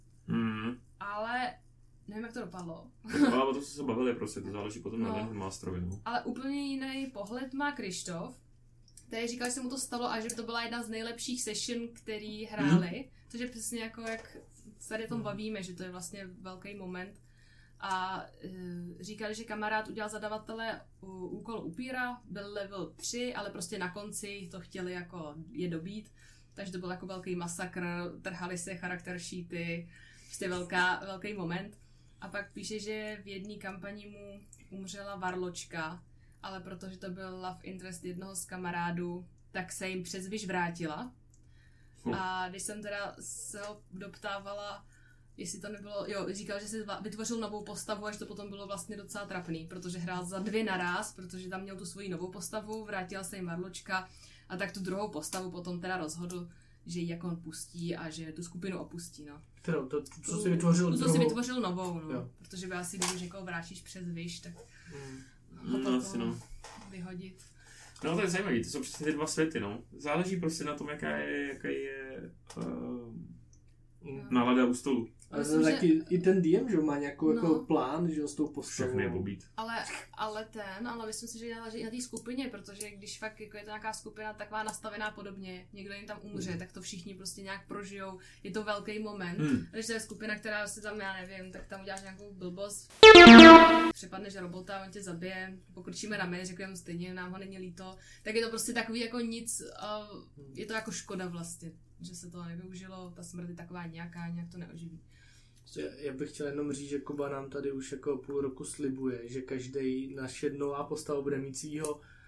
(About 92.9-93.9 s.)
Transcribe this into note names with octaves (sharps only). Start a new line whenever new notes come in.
A4
F4
A#3
E4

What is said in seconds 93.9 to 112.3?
přepadneš robota, on tě zabije, pokročíme na mě, řekneme stejně, nám ho není líto, tak je to prostě takový jako nic, a je to jako škoda vlastně, že se to nevyužilo, ta smrt je taková nějaká, nějak to neoživí. Já, bych chtěl jenom říct, že Kuba nám tady už jako půl roku slibuje, že každý naše nová postava bude mít svýho